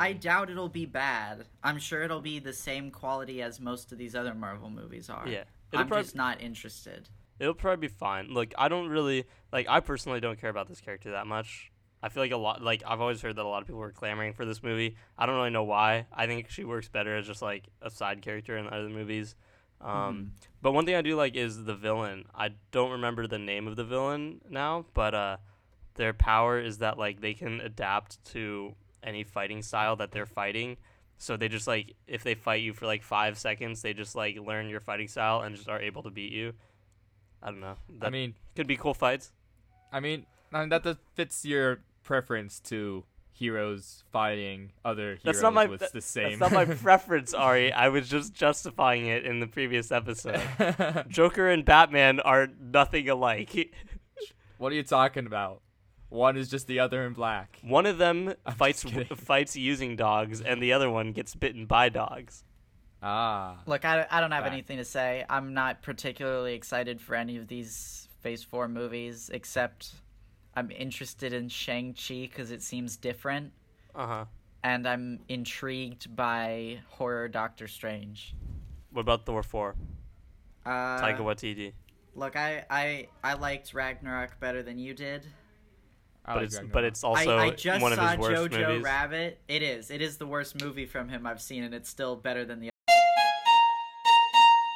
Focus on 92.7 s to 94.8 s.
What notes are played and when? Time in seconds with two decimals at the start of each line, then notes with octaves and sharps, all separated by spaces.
92.88 F5
93.17 G#5
93.46 A#5
94.05 A#5
94.34 A#5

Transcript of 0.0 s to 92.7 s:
I doubt it'll be bad. I'm sure it'll be the same quality as most of these other Marvel movies are. Yeah, it'll I'm probably just not interested. it'll probably be fine. Look, I don't really like. I personally don't care about this character that much. I feel like a lot like I've always heard that a lot of people were clamoring for this movie. I don't really know why. I think she works better as just like a side character in other movies. Um, Mm-hmm. But one thing I do like is the villain. I don't remember the name of the villain now, but uh, their power is that like they can adapt to any fighting style that they're fighting. So they just like if they fight you for like five seconds, they just like learn your fighting style and just are able to beat you. I don't know. That I mean, could be cool fights. I mean, I mean that fits your preference to heroes fighting other heroes That's not my with that- the same. That's not my preference, Ari. I was just justifying it in the previous episode. Joker and Batman are nothing alike. what are you talking about? One is just the other in black. One of them I'm fights fights using dogs, and the other one gets bitten by dogs. Ah. Look, I, I don't have Fact. anything to say. I'm not particularly excited for any of these Phase 4 movies, except I'm interested in Shang-Chi because it seems different, Uh huh. and I'm intrigued by horror Doctor Strange. What about Thor four? Uh, Taika Waititi. look, I, I, I liked Ragnarok better than you did. I But like it's Ragnarok. but it's also I, I just one of saw his worst Jojo movies. Rabbit. It is. It is the worst movie from him I've seen, and it's still better than the